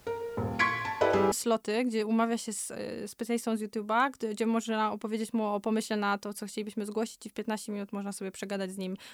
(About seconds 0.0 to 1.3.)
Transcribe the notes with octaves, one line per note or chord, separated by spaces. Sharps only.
A#4
D#1
C6 C#6 G#6 B6 C#7 D7
A5
E4 G4 A4 B4 D5
G3 G4 G#4 E6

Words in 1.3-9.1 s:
sloty, gdzie umawia się z y, specjalistą z YouTube'a, gdzie, gdzie można opowiedzieć mu o pomyśle na to, co chcielibyśmy zgłosić i w 15 minut można sobie przegadać z nim